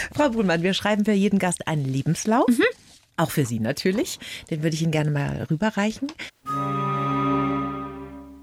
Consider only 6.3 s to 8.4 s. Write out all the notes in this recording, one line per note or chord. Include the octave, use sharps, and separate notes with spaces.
C#2 C#3 G3 D#6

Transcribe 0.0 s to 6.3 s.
Frau Brunmann, wir schreiben für jeden Gast einen Lebenslauf. Mhm. Auch für Sie natürlich. Den würde ich Ihnen gerne mal rüberreichen